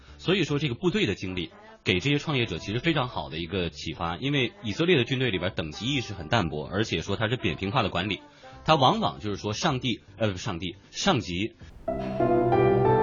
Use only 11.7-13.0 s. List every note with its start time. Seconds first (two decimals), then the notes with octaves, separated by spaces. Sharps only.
11.88 C2 E5
12.20 B2 B3 F4 F5
12.52 C2 G4 G5
12.85 B2 A4 A5